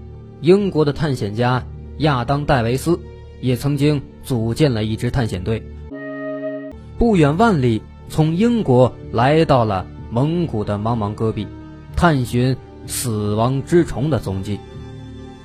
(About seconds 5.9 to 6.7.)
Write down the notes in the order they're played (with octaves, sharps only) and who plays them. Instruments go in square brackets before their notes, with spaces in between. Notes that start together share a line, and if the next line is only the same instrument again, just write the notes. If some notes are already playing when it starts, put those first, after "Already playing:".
[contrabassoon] C#3 [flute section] D#5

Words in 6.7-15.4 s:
不远万里从英国来到了蒙古的茫茫戈壁，探寻死亡之虫的踪迹。